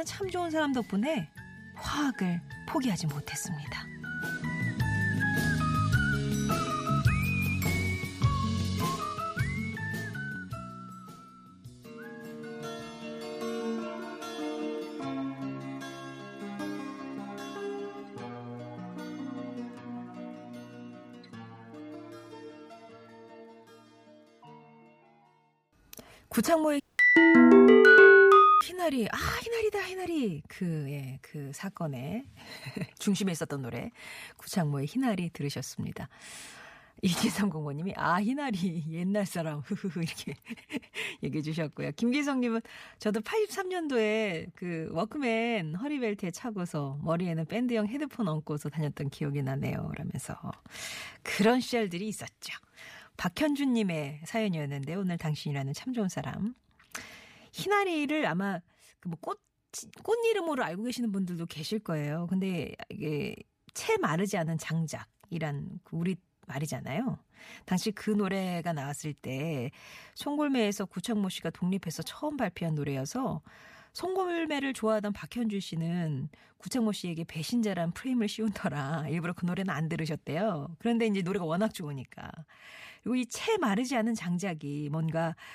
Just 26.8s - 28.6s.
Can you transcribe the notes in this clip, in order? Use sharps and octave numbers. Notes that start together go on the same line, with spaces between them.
B6
E4
B3
G4
A4
F#6
G4
D#6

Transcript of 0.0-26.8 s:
참 좋은 사람 덕분에 화학을 포기하지 못했습니다. 구창모의